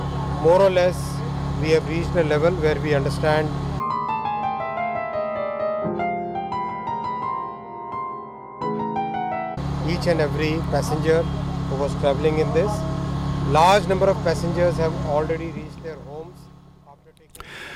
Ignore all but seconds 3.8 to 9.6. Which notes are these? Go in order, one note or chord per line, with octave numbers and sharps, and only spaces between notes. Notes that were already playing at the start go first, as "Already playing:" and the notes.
Already playing: D#2 D#3 C6 D6 D#6
B5
A5
G#5
G5
E5
F5
E5
D#5
D5
D#5
C#2 C3 F3
F5
G5
B5
B5
A#5
B5
C6
C6
D2 C#3 E3 B5
A#5
G5
F#5
E5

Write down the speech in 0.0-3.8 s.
more or less we have reached a level where we understand